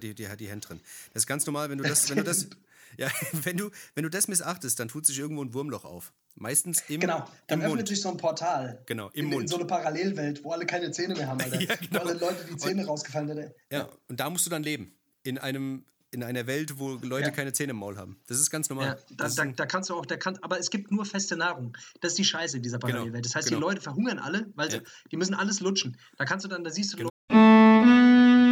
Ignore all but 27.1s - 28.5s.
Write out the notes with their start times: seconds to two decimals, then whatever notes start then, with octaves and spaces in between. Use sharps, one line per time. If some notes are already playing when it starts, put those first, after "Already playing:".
27.31 A3
27.85 B3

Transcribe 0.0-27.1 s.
die, die, die Hände drin. Das ist ganz normal, wenn du das, wenn du das, ja, wenn du, wenn du das missachtest, dann tut sich irgendwo ein Wurmloch auf. Meistens im, genau, dann im öffnet Mund. sich so ein Portal. Genau, im in, Mund. In so eine Parallelwelt, wo alle keine Zähne mehr haben, Alter. Ja, genau. Wo alle Leute die Zähne rausgefallen sind. Ja, und da musst du dann leben. In einem, in einer Welt, wo Leute Ja. keine Zähne im Maul haben. Das ist ganz Ja, normal. da, ist da, ein, da kannst du auch, da kann, aber es gibt nur feste Nahrung. Das ist die Scheiße in dieser Parallelwelt. Das heißt, genau. die Leute verhungern alle, weil sie, Ja. die müssen alles lutschen. Da kannst du dann, da siehst du Genau.